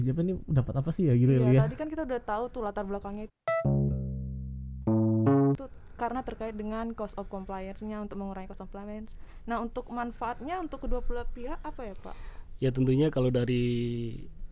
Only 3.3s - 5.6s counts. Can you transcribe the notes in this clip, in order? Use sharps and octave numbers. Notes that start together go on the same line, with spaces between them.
E5
C#2
C2
A2
C#3